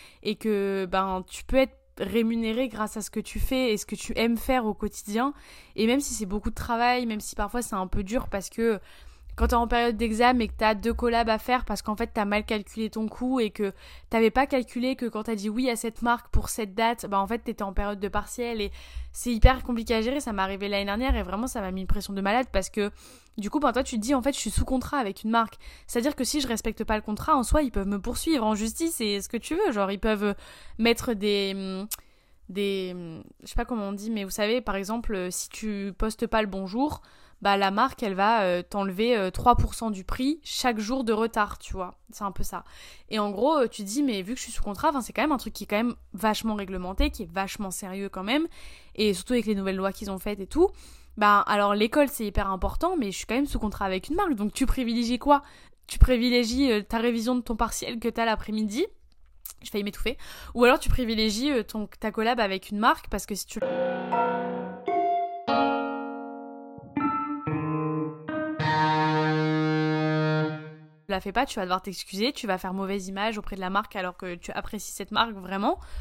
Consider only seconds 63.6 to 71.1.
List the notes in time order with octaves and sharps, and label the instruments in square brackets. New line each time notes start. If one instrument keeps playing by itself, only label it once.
[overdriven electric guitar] F#2 B3 [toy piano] C5
[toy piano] B4 F5 A#5
[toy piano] G4 [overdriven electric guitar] F5
[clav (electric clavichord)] A#3 C#4 D#5
[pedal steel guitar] D4 E6
D3 D#3
D#4
[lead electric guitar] D#3 A#5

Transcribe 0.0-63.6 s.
et que ben tu peux être rémunéré grâce à ce que tu fais et ce que tu aimes faire au quotidien. Et même si c'est beaucoup de travail, même si parfois c'est un peu dur parce que quand t'es en période d'examen et que t'as deux collabs à faire parce qu'en fait t'as mal calculé ton coût et que t'avais pas calculé que quand t'as dit oui à cette marque pour cette date, bah en fait t'étais en période de partiel et c'est hyper compliqué à gérer. Ça m'est arrivé l'année dernière et vraiment ça m'a mis une pression de malade parce que du coup, ben, toi, tu te dis, en fait, je suis sous contrat avec une marque. C'est-à-dire que si je respecte pas le contrat, en soi, ils peuvent me poursuivre en justice et ce que tu veux. Genre, ils peuvent mettre des, des, je sais pas comment on dit, mais vous savez, par exemple, si tu postes pas le bonjour, bah la marque elle va euh, t'enlever 3% euh, du prix chaque jour de retard, tu vois. C'est un peu ça. Et en gros, euh, tu dis mais vu que je suis sous contrat, c'est quand même un truc qui est quand même vachement réglementé, qui est vachement sérieux quand même et surtout avec les nouvelles lois qu'ils ont faites et tout. Bah alors l'école c'est hyper important mais je suis quand même sous contrat avec une marque. Donc tu privilégies quoi? Tu privilégies ta révision de ton partiel que t'as l'après-midi je failli m'étouffer. Ou alors tu privilégies euh, ton, ta collab avec une marque parce que si tu